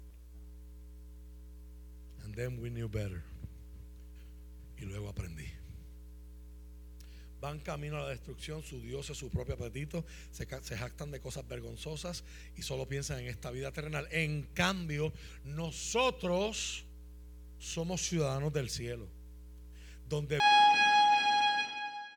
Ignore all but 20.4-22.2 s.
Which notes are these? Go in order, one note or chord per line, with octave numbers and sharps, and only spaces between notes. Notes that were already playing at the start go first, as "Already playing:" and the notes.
Already playing: G#5
G#5
G#5